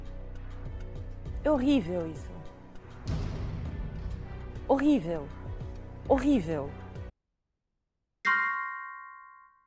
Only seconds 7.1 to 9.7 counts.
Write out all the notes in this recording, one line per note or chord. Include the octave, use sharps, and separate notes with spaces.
C6 C#6 F6 G6 A#6 C7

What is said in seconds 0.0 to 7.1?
é horrível isso. Horrível. Horrível.